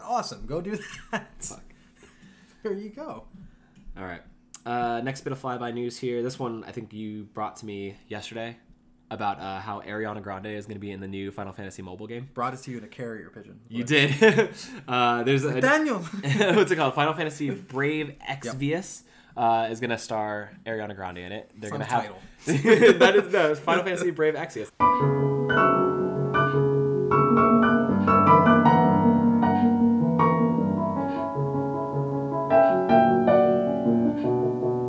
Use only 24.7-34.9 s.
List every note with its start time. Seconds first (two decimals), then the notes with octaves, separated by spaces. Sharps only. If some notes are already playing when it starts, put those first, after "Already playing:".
24.80 B3 B5 D6
25.00 C#3
25.18 C#3
25.38 B3
25.49 F#6
25.57 F#3 C#6 E6
25.76 F#3
25.96 F#3
26.15 C#3
26.34 C#3 D6 F#6
26.53 C#3
26.73 C#3
26.92 F#3
27.11 C#3 C#6 E6
27.31 A#3
27.37 C#6 E6
27.50 A#3
27.62 D6 F#6
27.69 A#3
27.89 G2
28.07 G2 C#6 E6
28.27 E3 B5 D6
28.46 A#3 D6 F#6
28.65 E3 F#5 A#5
28.84 G2
29.04 A#3
29.23 A#3
29.42 G2 F#5 A#5
29.62 A#3
29.80 A#3
30.00 E3
30.19 E3 A#5 C#6
30.39 A#3
30.58 G2
30.77 E4
30.96 C#4
31.16 E4
31.35 C#3
31.54 C#4
31.73 E4
31.93 C#3
32.12 C#4
32.31 E4
32.50 C#4 E5 G5
32.70 F#3
32.89 A#2 E5 G5
33.08 F#3
33.27 F#3 D5 F#5
33.46 F#3
33.66 C#4
33.85 A#2
34.05 D4
34.24 B2
34.43 B2
34.62 B2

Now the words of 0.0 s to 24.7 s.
Awesome. Go do that. Fuck. There you go. All right. Uh, next bit of flyby news here. This one I think you brought to me yesterday about uh, how Ariana Grande is going to be in the new Final Fantasy mobile game. Brought it to you in a carrier pigeon. You did. uh, there's a Daniel. what's it called? Final Fantasy Brave Exvius uh, is going to star Ariana Grande in it. They're going to have that is no, Final Fantasy Brave Exvius.